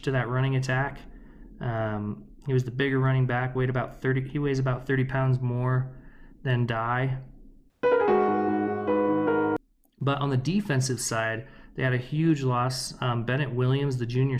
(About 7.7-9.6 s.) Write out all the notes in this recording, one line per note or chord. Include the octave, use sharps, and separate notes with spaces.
B4
A#4
G#4
G#3 F#4
G#2
G#2
G#2
G#2 B4
D#3
G#2 A#4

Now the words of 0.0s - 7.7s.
to that running attack. Um, he was the bigger running back, weighed about 30, he weighs about 30 pounds more than Dye.